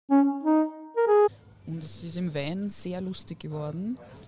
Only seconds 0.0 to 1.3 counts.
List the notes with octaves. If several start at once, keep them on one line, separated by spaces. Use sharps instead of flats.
C#4
D#4
A#4
G#4